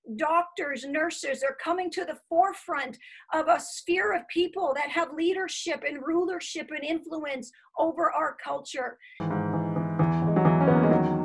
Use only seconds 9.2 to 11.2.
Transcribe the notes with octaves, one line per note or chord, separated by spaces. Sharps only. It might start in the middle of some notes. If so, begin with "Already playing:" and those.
Already playing: G#2 D#3 E3
G#2
E3
E3
E2 E3
E2
G#3
F#3
E2 E3
C#4
E2 B3
A#3
G#3
D#3 F#3